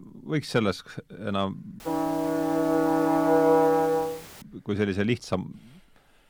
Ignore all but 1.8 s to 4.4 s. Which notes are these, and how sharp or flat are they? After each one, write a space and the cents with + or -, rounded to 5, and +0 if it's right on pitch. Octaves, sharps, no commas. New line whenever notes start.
E3 -35 D4 -20